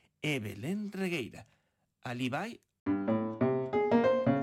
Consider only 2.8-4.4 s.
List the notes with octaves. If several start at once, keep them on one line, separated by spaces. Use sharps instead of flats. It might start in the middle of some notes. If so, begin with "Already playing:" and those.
G2
A2
C3
G#4
A#3
C5
C#3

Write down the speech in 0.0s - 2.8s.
e Belén Regueira. Ali vai,